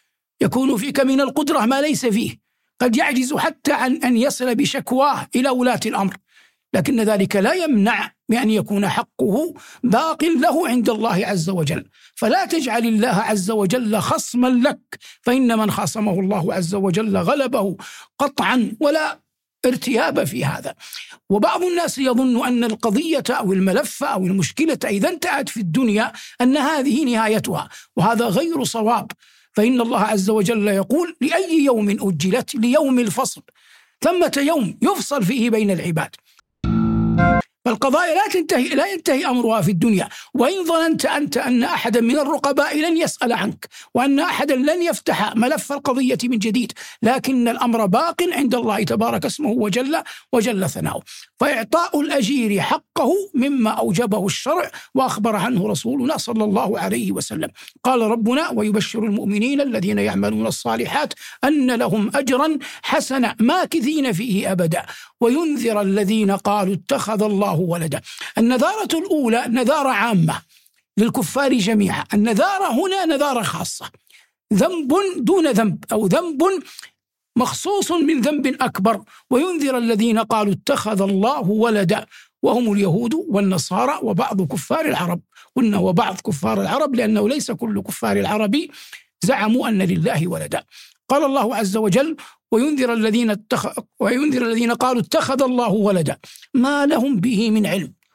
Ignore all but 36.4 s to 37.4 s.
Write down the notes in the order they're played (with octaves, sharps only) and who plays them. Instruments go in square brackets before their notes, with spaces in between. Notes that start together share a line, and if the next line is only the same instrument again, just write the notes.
[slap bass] A1
[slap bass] C2 C#3 A3 [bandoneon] C5 F5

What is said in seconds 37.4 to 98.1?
فالقضايا لا تنتهي لا ينتهي أمرها في الدنيا، وإن ظننت أنت أن أحدا من الرقباء لن يسأل عنك، وأن أحدا لن يفتح ملف القضية من جديد، لكن الأمر باق عند الله تبارك اسمه وجل وجل ثناؤه، فإعطاء الأجير حقه مما أوجبه الشرع وأخبر عنه رسولنا صلى الله عليه وسلم، قال ربنا ويبشر المؤمنين الذين يعملون الصالحات أن لهم أجرا حسنا ماكثين فيه أبدا، وينذر الذين قالوا اتخذ الله ولدا. النذارة الأولى نذارة عامة للكفار جميعا. النذارة هنا نذارة خاصة. ذنب دون ذنب أو ذنب مخصوص من ذنب أكبر. وينذر الذين قالوا اتخذ الله ولدا وهم اليهود والنصارى وبعض كفار العرب. قلنا وبعض كفار العرب لأنه ليس كل كفار العرب زعموا أن لله ولدا. قال الله عز وجل وينذر الذين اتخ... وينذر الذين قالوا اتخذ الله ولدا. ما لهم به من علم